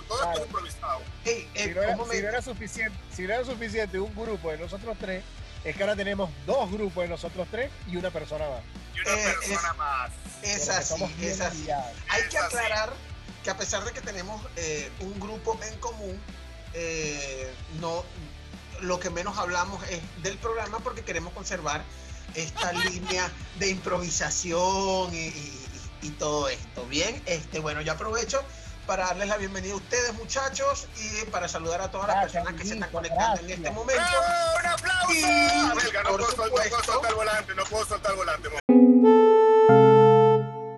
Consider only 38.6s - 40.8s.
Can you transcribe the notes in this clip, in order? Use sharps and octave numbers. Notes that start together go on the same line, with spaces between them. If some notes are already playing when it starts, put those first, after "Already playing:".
B3 C4 G#4
A4
C3 G#3 F5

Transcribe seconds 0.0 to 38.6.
Todo esto es improvisado. Eh, Si no, era, un si no momento. era suficiente, si no era suficiente un grupo de nosotros tres, es que ahora tenemos dos grupos de nosotros tres y una persona más. Y una Eh, persona más. Es así, es así. liados. Hay Es que así. aclarar que a pesar de que tenemos eh, un grupo en común, eh, no, lo que menos hablamos es del programa porque queremos conservar esta línea de improvisación y, y- y todo esto. Bien, este, bueno, yo aprovecho para darles la bienvenida a ustedes, muchachos, y para saludar a todas las Gracias, personas que se están conectando en gracias. este momento. ¡Bravo! ¡Un aplauso! Y, no puedo, no puedo soltar el volante, no puedo soltar el volante, mamá.